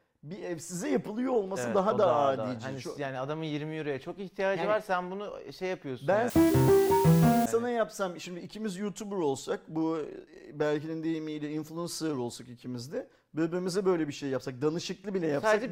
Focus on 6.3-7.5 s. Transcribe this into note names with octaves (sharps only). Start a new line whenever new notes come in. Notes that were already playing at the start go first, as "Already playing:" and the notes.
E4
C3
G4
A#5
E3
A#3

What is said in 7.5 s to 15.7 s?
sana yapsam şimdi ikimiz YouTuber olsak bu Berkin'in deyimiyle influencer olsak ikimiz de birbirimize böyle bir şey yapsak danışıklı bile yapsak Sadece